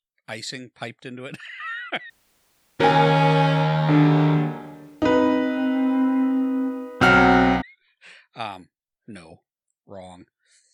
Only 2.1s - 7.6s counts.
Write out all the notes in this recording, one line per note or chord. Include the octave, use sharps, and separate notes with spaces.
D#2 C#4 A#4 G#5
D3 F#3 G3
C4 D#4 B4
B1 F#3 C4 F#5 F6